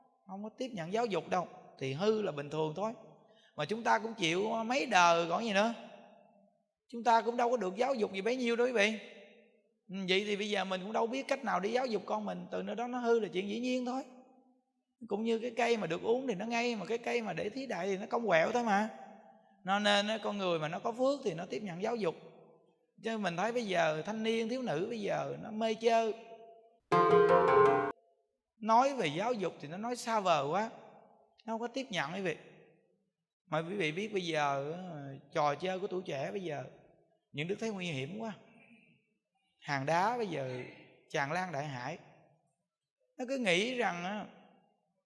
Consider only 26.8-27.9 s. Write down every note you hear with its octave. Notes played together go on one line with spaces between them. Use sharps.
F3 G4 A4
F3 G#4 A#4
F2 A#4 C5
G4 A4
C3
G#4 A#4
G2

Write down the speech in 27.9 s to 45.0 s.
Nói về giáo dục thì nó nói xa vời quá, nó không có tiếp nhận quý vị. Mà quý vị biết bây giờ ờ, trò chơi của tuổi trẻ bây giờ, những đức thấy nguy hiểm quá. Hàng đá bây giờ, tràn lan đại hải. Nó cứ nghĩ rằng